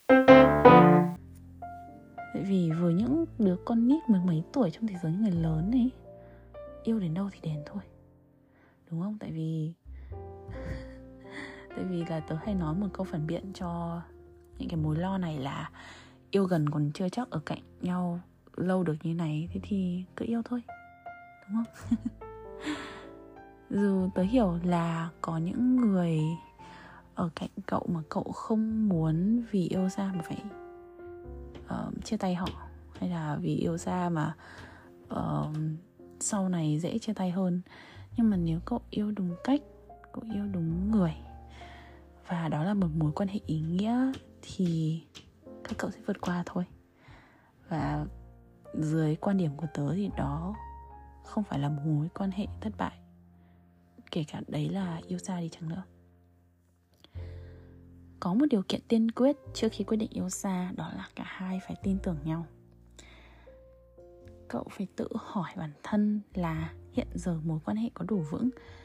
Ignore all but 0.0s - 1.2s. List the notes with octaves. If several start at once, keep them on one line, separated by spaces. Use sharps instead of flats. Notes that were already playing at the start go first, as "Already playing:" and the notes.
C4 C5
D2 C4 C5
D3 F3 B3 B4